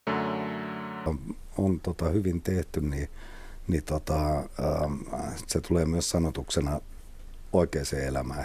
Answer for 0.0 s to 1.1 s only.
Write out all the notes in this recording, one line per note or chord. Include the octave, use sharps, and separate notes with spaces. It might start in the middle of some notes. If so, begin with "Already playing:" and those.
F#2 D3 F#3 A3